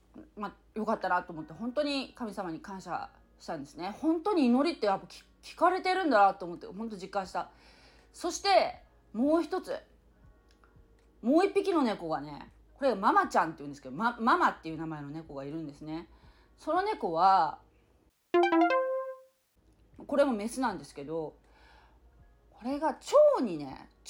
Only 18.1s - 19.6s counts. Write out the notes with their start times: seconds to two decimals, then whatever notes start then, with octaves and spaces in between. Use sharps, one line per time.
18.34 F4
18.43 G5
18.52 E4
18.61 F5
18.70 C5